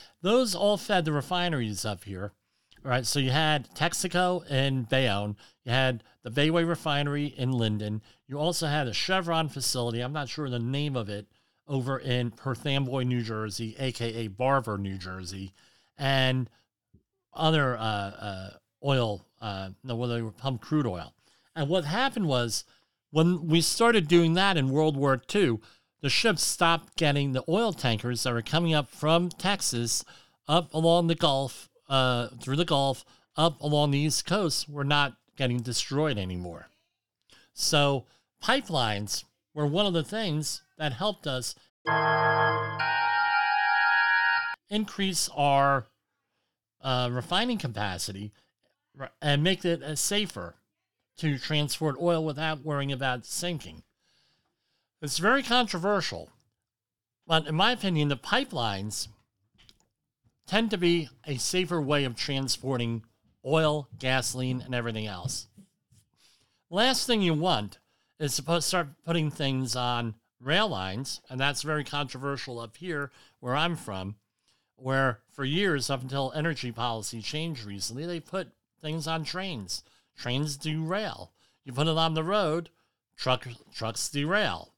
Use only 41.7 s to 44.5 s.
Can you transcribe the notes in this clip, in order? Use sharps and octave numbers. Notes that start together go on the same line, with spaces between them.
A2 D#3 C6 G#6
G5 G#5 A#5 F6 F#6 G#6